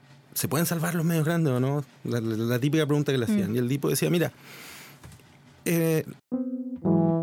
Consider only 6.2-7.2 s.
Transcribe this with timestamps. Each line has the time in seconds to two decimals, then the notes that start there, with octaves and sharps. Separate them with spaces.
6.32 B3 C4
6.84 G#2 E3 F#3 G#3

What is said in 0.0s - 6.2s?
¿se pueden salvar los medios grandes o no? La, la- la típica pregunta que le hacían. Y el tipo decía, mira, eh,